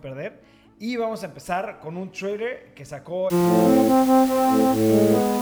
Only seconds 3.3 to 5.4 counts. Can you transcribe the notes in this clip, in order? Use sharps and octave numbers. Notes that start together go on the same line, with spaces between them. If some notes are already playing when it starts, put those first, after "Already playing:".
Already playing: F3
A2
C4
C4
C4
C4
A2
A2
G#3
B3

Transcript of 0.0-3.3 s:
perder. Y vamos a empezar con un trailer que sacó